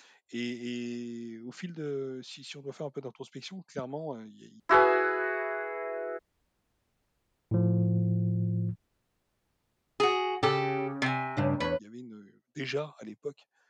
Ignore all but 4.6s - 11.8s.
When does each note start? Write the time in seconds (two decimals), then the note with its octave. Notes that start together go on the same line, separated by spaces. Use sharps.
4.69 E4 F#4 G#4 B4
7.51 A2 F3
10.00 F#4 G#4
10.43 C#3 G4 A4
11.02 C3 G#5
11.37 G2 C#3 D4
11.60 E2 B4 C#5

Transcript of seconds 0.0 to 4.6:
Et, au fil de, si, si, on doit faire un peu d'introspection, clairement, euh, il